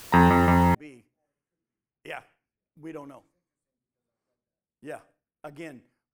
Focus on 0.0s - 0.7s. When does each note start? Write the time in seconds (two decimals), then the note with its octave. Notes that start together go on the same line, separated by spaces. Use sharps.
0.12 F2 A#5
0.30 F2
0.48 F2